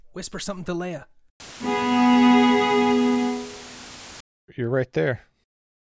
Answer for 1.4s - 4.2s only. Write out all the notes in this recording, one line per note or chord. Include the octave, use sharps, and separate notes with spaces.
B3 G#4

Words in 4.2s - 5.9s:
You're right there.